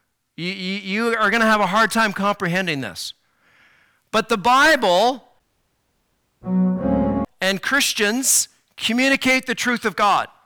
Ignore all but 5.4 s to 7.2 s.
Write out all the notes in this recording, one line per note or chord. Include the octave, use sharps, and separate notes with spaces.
B2 F#3
D2 A2 G#3 A#3 C4 C#4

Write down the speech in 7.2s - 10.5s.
and Christians communicate the truth of God.